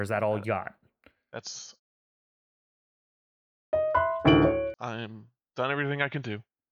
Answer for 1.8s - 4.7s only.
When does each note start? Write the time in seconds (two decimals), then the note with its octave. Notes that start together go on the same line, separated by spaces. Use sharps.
3.73 D#5
3.95 E5 B5 C6 F#6
4.25 A1 D2 D3 D#3 D7 F#7
4.45 C#5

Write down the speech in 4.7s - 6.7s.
I'm done everything I can do.